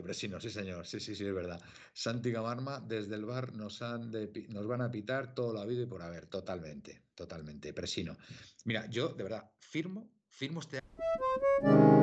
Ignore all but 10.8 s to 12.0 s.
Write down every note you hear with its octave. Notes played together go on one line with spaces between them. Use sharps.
E5
C5
C#5
C3 D#3 G#3 C#4 D5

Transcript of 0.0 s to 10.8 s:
Presino, sí señor, sí, sí, sí, es verdad. Santi Gamarma, desde el bar nos, han nos van a pitar todo la vida y por haber, totalmente, totalmente, Presino. Mira, yo de verdad firmo, firmo este